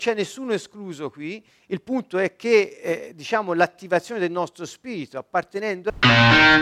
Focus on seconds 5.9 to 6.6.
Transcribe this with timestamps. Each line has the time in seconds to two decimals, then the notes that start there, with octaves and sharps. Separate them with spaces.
6.05 B2
6.09 A#2
6.32 D#3